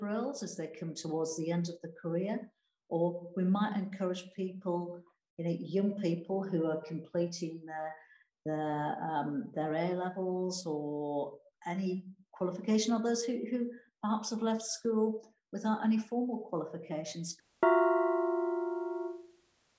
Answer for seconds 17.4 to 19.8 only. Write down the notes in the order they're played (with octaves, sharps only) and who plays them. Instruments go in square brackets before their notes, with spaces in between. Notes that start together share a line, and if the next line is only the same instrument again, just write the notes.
[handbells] F4 F#4 E5 A#5 F6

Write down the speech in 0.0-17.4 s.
roles as they come towards the end of the career. Or we might encourage people, you know, young people who are completing their their, um, their A levels or any qualification, or those who, who perhaps have left school without any formal qualifications